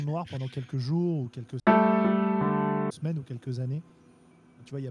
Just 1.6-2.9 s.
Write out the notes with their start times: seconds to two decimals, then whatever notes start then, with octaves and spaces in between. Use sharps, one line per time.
1.67 G3 A3 A4
2.04 G3
2.41 D3